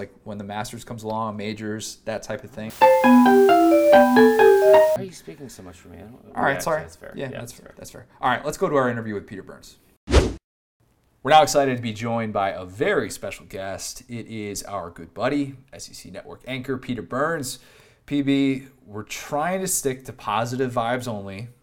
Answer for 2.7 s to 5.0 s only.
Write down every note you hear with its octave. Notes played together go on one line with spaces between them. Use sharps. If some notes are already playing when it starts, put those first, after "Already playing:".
C5 A5
B3 G#5
G4 G5
E4 F5
D5
B3 G5
A4 G#5
G4 G#5
D#5
A#5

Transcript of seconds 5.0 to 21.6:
Why are you speaking so much for me? All right, yeah, sorry. That's fair. Yeah, yeah that's fair. That's fair. All right, let's go to our interview with Peter Burns. We're now excited to be joined by a very special guest. It is our good buddy, SEC Network anchor Peter Burns. PB, we're trying to stick to positive vibes only